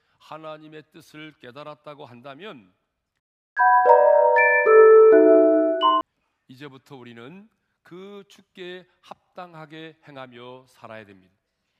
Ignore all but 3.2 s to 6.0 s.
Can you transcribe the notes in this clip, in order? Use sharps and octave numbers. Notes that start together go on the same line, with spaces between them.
F#5 B5 G6 G#6
B4 D5 D#5 A#5
A6 D7
G4 A4 E6
D#4 F#4 E5 F#6
A#5 C6 F#7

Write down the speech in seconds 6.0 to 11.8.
이제부터 우리는 그 주께 합당하게 행하며 살아야 됩니다.